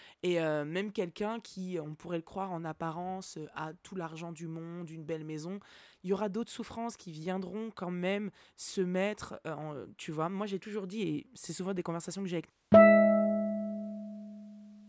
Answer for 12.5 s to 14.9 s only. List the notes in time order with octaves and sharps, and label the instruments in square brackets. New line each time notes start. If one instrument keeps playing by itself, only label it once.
[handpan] G#3 E5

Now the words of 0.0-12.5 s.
Et euh, même quelqu'un qui, on pourrait le croire en apparence, a tout l'argent du monde, une belle maison, il y aura d'autres souffrances qui viendront quand même se mettre. Euh, tu vois, moi j'ai toujours dit, et c'est souvent des conversations que j'ai avec